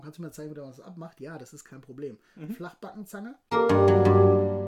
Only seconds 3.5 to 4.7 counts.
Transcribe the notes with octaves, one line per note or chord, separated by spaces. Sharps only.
A#3 A#4
G2
F#3
G2